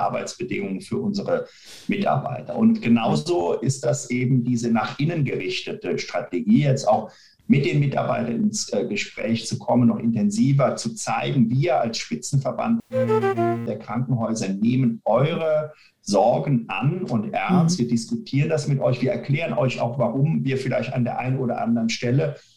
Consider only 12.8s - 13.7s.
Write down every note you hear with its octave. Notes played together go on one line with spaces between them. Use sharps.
A#2 C5
A4
G4
A#2 F4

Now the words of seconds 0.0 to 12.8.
Arbeitsbedingungen für unsere Mitarbeiter. Und genauso ist das eben diese nach innen gerichtete Strategie jetzt auch mit den Mitarbeitern ins äh, Gespräch zu kommen, noch intensiver zu zeigen, wir als Spitzenverband